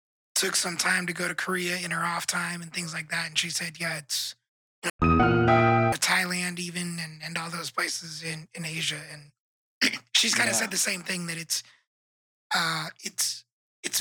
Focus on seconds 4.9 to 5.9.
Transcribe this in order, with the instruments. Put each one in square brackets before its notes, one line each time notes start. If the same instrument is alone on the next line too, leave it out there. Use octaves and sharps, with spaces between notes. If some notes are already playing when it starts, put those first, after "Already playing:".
[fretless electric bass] E2 [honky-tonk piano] D#6 D#7
[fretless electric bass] A#2 [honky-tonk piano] F#5 F6
[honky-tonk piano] E5 G5 D#6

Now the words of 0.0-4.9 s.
took some time to go to Korea in her off time and things like that. And she said, yeah, it's you